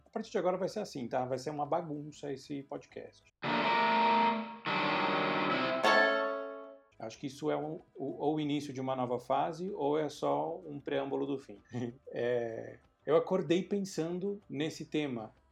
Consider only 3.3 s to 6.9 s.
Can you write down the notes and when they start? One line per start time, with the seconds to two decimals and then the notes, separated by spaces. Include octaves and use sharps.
3.44 D3 F#3 G3 A3 A#3 D4
3.62 A3 A#4 D5
4.67 D#3 F#3 G3 D4
5.51 C3 C4 E4
5.84 A3 C#4 A4 C#5 A5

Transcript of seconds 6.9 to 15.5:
Acho que isso é um, o, ou o início de uma nova fase ou é só um preâmbulo do fim. é, eu acordei pensando nesse tema